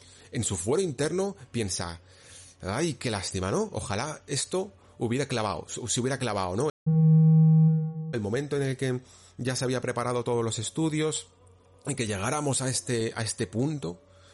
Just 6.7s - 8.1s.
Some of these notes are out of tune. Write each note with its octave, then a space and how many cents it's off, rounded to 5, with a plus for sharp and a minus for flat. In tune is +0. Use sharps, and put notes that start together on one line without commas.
D#3 +35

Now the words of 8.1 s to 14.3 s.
El momento en el que ya se había preparado todos los estudios y que llegáramos a este, a este punto,